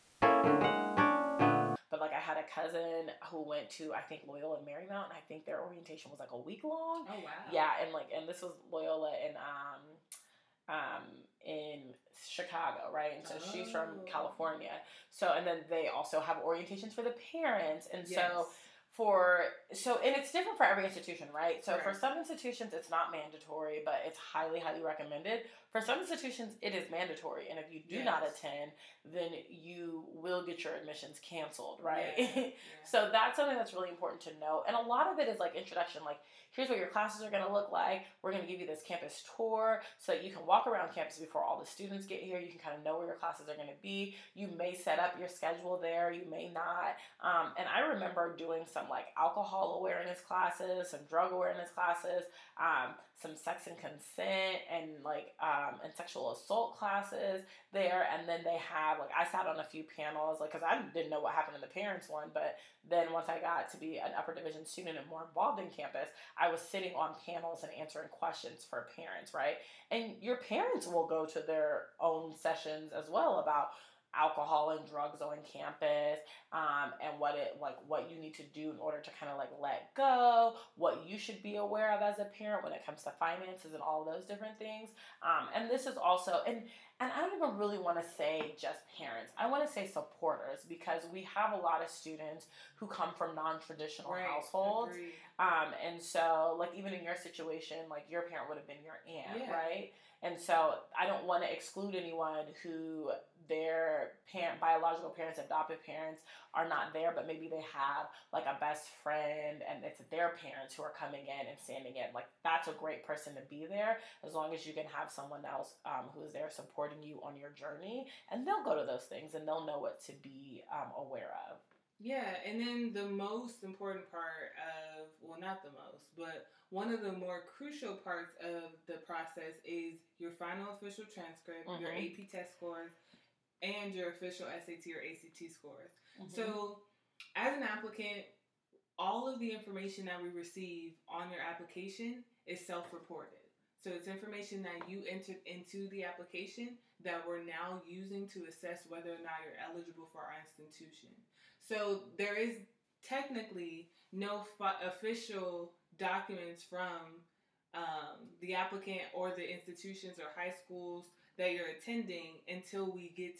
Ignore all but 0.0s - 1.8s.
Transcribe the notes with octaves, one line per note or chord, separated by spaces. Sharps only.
A#3 C#4 E4 A4
D3 A3 A#3
G#3 F#5
C#4 D4 C#5 D5
A#2 D3 A3 B3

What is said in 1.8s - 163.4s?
But like I had a cousin who went to I think Loyola and Marymount, and I think their orientation was like a week long. Oh wow! Yeah, and like and this was Loyola and um um, in Chicago, right? And so oh. she's from oh. California. So, and then they also have orientations for the parents. And yes. so for so and it's different for every institution right so right. for some institutions it's not mandatory but it's highly highly recommended for some institutions it is mandatory and if you do yes. not attend then you will get your admissions canceled right yeah. Yeah. so that's something that's really important to know and a lot of it is like introduction like here's what your classes are going to look like we're going to give you this campus tour so that you can walk around campus before all the students get here you can kind of know where your classes are going to be you may set up your schedule there you may not um, and i remember doing some some like alcohol awareness classes, some drug awareness classes, um, some sex and consent, and like um, and sexual assault classes there. And then they have like I sat on a few panels, like because I didn't know what happened in the parents one, but then once I got to be an upper division student and more involved in campus, I was sitting on panels and answering questions for parents, right? And your parents will go to their own sessions as well about alcohol and drugs on campus um, and what it like what you need to do in order to kind of like let go what you should be aware of as a parent when it comes to finances and all those different things um, and this is also and and i don't even really want to say just parents i want to say supporters because we have a lot of students who come from non-traditional Right, households um, and so, like, even in your situation, like, your parent would have been your aunt, Yeah. right? And so, I don't want to exclude anyone who their parent, biological parents, adoptive parents are not there, but maybe they have, like, a best friend and it's their parents who are coming in and standing in. Like, that's a great person to be there as long as you can have someone else um, who is there supporting you on your journey. And they'll go to those things and they'll know what to be um, aware of. Yeah, and then the most important part of, well, not the most, but one of the more crucial parts of the process is your final official transcript, your Mhm. AP test scores, and your official SAT or ACT scores. Mm-hmm. So, as an applicant, all of the information that we receive on your application is self reported. So, it's information that you entered into the application that we're now using to assess whether or not you're eligible for our institution. So, there is technically no fi- official documents from um, the applicant or the institutions or high schools that you're attending until we get